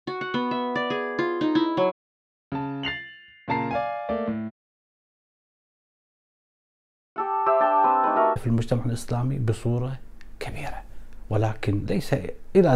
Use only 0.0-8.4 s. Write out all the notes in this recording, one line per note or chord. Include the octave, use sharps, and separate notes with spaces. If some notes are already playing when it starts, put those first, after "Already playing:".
F#4
F#5
B3
E5
D5
G#4
F4
D#4
E4
F#3
C#3 A5
A6 C7 F7 F#7
A#2 C#3 A#3 A5 A#5 C7
D5 F5 G#5
A3 A#3 D5
A2
G4 A4 F#5
G4 C5 E5
D4 G5 A5
C4 B4
A3 D#4 B4
F#4 A#4 E5